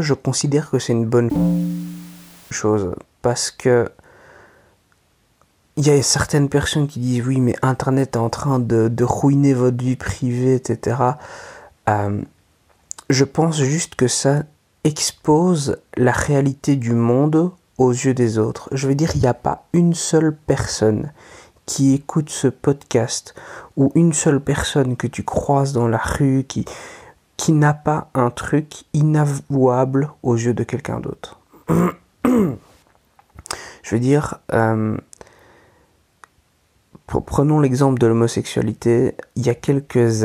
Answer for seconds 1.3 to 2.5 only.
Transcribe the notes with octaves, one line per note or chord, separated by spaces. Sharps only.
F3 D4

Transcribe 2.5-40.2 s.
chose parce que il y a certaines personnes qui disent oui, mais Internet est en train de, de ruiner votre vie privée, etc. Euh, je pense juste que ça expose la réalité du monde aux yeux des autres. Je veux dire, il n'y a pas une seule personne qui écoute ce podcast ou une seule personne que tu croises dans la rue qui, qui n'a pas un truc inavouable aux yeux de quelqu'un d'autre. Je veux dire, euh, prenons l'exemple de l'homosexualité. Il y a quelques